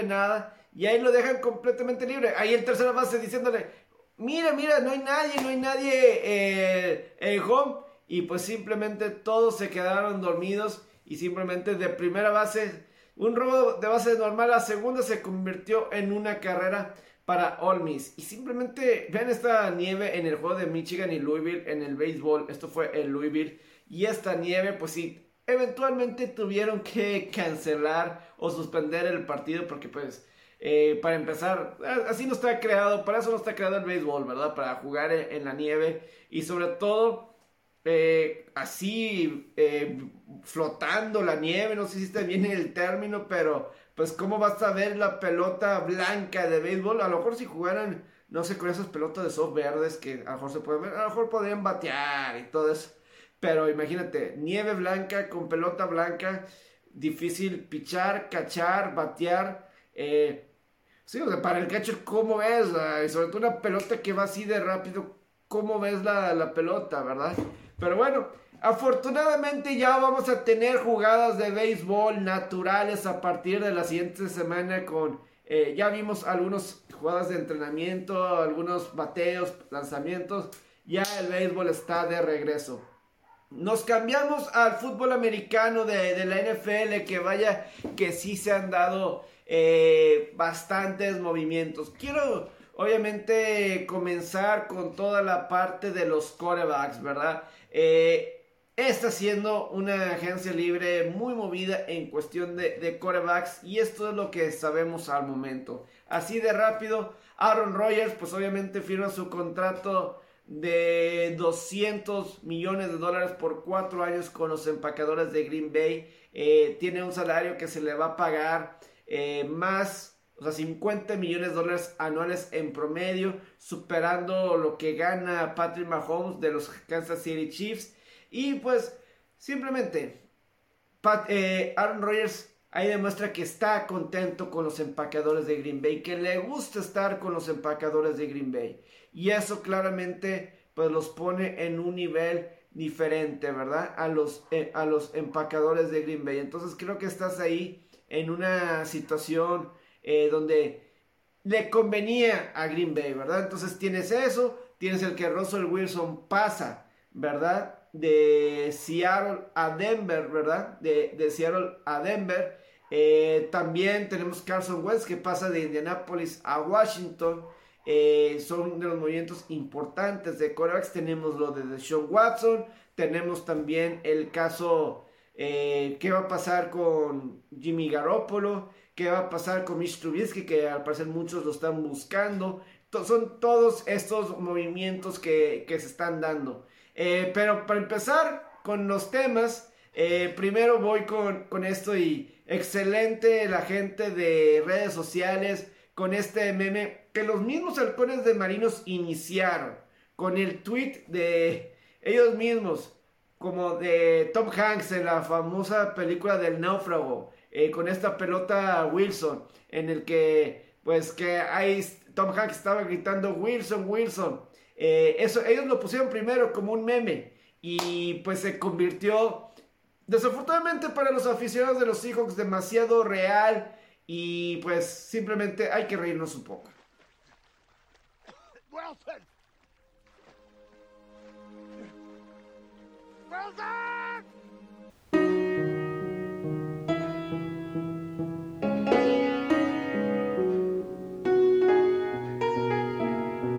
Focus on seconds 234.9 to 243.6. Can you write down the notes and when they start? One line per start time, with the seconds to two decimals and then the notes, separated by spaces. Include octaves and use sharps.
235.13 F#3 D#4
235.57 D#3
236.01 F#3
236.44 D#3
236.88 E3 E4
237.32 E3
237.75 E3
238.19 E3
238.62 G#3 C#4
238.87 C#4
238.92 B3
239.06 C#4
239.50 C#4 D#4
239.94 G#3
240.37 F#3
240.81 F#3
241.25 B3 F#4
241.61 F#4
241.68 D#4 G#4
242.13 B2
242.41 A#4
242.56 B2
242.70 G#4
242.99 A#3 E4
243.43 B2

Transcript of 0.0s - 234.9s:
nada y ahí lo dejan completamente libre. Ahí el tercera base diciéndole, mira, mira, no hay nadie, no hay nadie eh, en home y pues simplemente todos se quedaron dormidos y simplemente de primera base, un robo de base normal a segunda se convirtió en una carrera para All Miss. Y simplemente vean esta nieve en el juego de Michigan y Louisville en el béisbol. Esto fue en Louisville. Y esta nieve, pues sí, eventualmente tuvieron que cancelar o suspender el partido porque pues... Eh, para empezar, así no está creado, para eso no está creado el béisbol, ¿verdad? Para jugar en la nieve y sobre todo eh, así eh, flotando la nieve, no sé si está bien el término, pero pues cómo vas a ver la pelota blanca de béisbol, a lo mejor si jugaran, no sé, con esas pelotas de soft verdes que a lo mejor se pueden ver, a lo mejor podrían batear y todo eso, pero imagínate, nieve blanca con pelota blanca, difícil pichar, cachar, batear, eh, sí, o sea, para el catcher, ¿cómo ves? Y sobre todo una pelota que va así de rápido, ¿cómo ves la, la pelota, verdad? Pero bueno, afortunadamente ya vamos a tener jugadas de béisbol naturales a partir de la siguiente semana con... Eh, ya vimos algunas jugadas de entrenamiento, algunos bateos, lanzamientos. Ya el béisbol está de regreso. Nos cambiamos al fútbol americano de, la NFL, que vaya, que sí se han dado eh, bastantes movimientos. Quiero obviamente comenzar con toda la parte de los corebacks, ¿verdad? Eh, está siendo una agencia libre muy movida en cuestión de, de corebacks y esto es lo que sabemos al momento. Así de rápido, Aaron Rodgers pues obviamente firma su contrato de 200 millones de dólares por cuatro años con los empacadores de Green Bay. Eh, tiene un salario que se le va a pagar eh, más, o sea, 50 millones de dólares anuales en promedio, superando lo que gana Patrick Mahomes de los Kansas City Chiefs. Y pues, simplemente, eh, Aaron Rodgers ahí demuestra que está contento con los empacadores de Green Bay, que le gusta estar con los empacadores de Green Bay. Y eso claramente pues los pone en un nivel diferente, ¿verdad? A los, eh, a los empacadores de Green Bay. Entonces creo que estás ahí en una situación eh, donde le convenía a Green Bay, ¿verdad? Entonces tienes eso, tienes el que Russell Wilson pasa, ¿verdad? De Seattle a Denver, ¿verdad? De, de Seattle a Denver. Eh, también tenemos Carson Wentz que pasa de Indianapolis a Washington. Eh, son de los movimientos importantes de corebacks. Tenemos lo de Sean Watson. Tenemos también el caso qué va a pasar con Jimmy Garoppolo. Qué va a pasar con Mitch Trubisky, que al parecer muchos lo están buscando. son todos estos movimientos que, se están dando. Eh, pero para empezar con los temas, primero voy con, con esto y excelente la gente de redes sociales con este meme que los mismos halcones de marinos iniciaron con el tweet de ellos mismos, como de Tom Hanks en la famosa película del náufrago, eh, con esta pelota Wilson, en el que, pues, que ahí Tom Hanks estaba gritando Wilson, Wilson. Eh, eso, ellos lo pusieron primero como un meme y pues se convirtió, desafortunadamente para los aficionados de los Seahawks, demasiado real y pues simplemente hay que reírnos un poco. Wilson! Wilson!